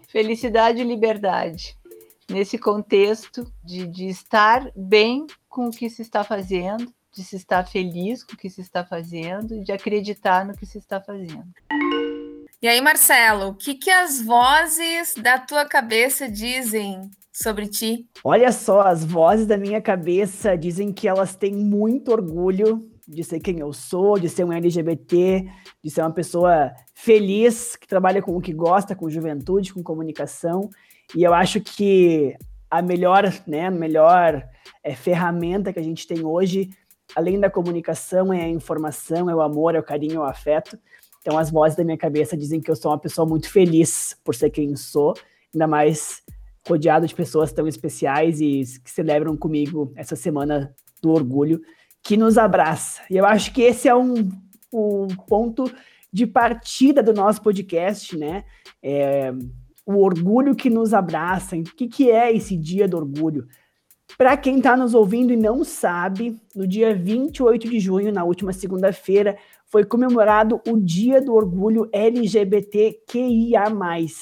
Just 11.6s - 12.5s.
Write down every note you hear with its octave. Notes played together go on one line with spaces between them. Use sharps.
D4
F4
A#4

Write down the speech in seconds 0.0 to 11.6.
Felicidade e liberdade. Nesse contexto de, de estar bem com o que se está fazendo, de se estar feliz com o que se está fazendo e de acreditar no que se está fazendo.